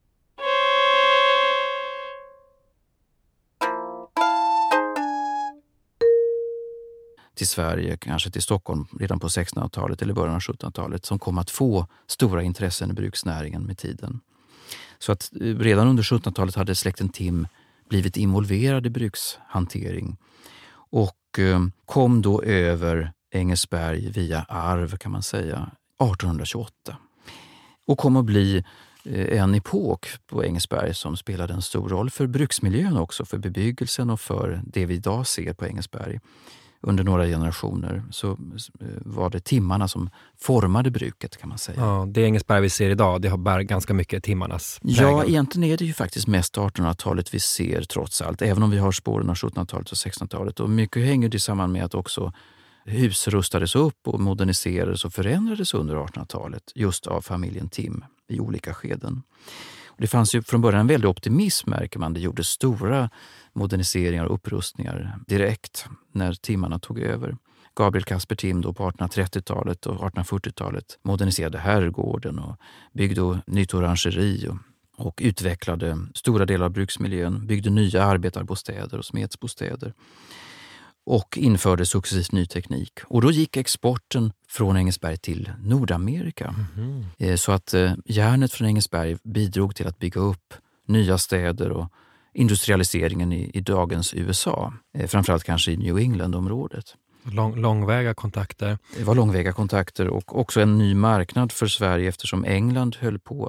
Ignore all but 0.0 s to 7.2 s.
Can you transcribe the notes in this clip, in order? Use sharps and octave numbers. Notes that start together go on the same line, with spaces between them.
C5 C#5
F3 A#3 E4
E4 F5 A5
D#4 G#4 C5
D4 G#5
A#4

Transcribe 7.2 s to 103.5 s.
till Sverige, kanske till Stockholm redan på 1600-talet eller början av 1700-talet, som kom att få stora intressen i bruksnäringen med tiden. Så att eh, redan under 1700-talet hade släkten Tim blivit involverad i brukshantering och eh, kom då över Engelsberg via arv kan man säga 1828 och kom att bli en epok på Engelsberg som spelade en stor roll för bruksmiljön också, för bebyggelsen och för det vi idag ser på Engelsberg under några generationer så eh, var det timmarna som formade bruket kan man säga. Ja, det Engelsberg vi ser idag, det har bär ganska mycket timmarnas prägel. Ja, egentligen är det ju faktiskt mest 1800-talet vi ser trots allt, även om vi har spåren av 1700-talet och 1600-talet. Och mycket hänger det samman med att också hus rustades upp och moderniserades och förändrades under 1800-talet just av familjen Tim i olika skeden. Det fanns ju från början en väldig optimism märker man. Det gjordes stora moderniseringar och upprustningar direkt när timmarna tog över. Gabriel Kasper Tim då på 1830-talet och 1840-talet moderniserade herrgården och byggde nytt orangeri och, och utvecklade stora delar av bruksmiljön, byggde nya arbetarbostäder och smedsbostäder och införde successivt ny teknik. Och då gick exporten från Engelsberg till Nordamerika. Mm. Så att eh, järnet från Engelsberg bidrog till att bygga upp nya städer och industrialiseringen i, i dagens USA. Eh, framförallt kanske i New England-området. Lång, långväga kontakter. Det var långväga kontakter och också en ny marknad för Sverige eftersom England höll på